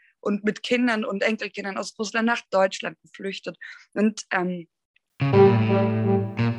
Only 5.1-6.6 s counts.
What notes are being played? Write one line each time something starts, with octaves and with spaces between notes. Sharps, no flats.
C#3
A2 G3
A#2
A2
G3
G3
A#2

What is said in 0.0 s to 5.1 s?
und mit Kindern und Enkelkindern aus Russland nach Deutschland geflüchtet. Und ähm,